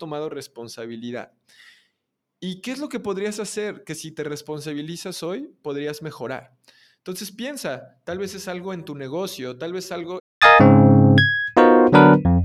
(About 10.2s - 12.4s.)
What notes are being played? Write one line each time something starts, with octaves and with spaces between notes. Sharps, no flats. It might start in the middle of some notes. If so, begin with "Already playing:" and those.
A#4 D#5 F5 G#5 D#6 A6
G#2 C#3 C4
G#6
B3 D#4 F4 F#4 A#4 C5
D3 F#3 B3 D4 A#4 B4
F2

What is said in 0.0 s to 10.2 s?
tomado responsabilidad. ¿Y qué es lo que podrías hacer que si te responsabilizas hoy podrías mejorar? Entonces piensa, tal vez es algo en tu negocio, tal vez algo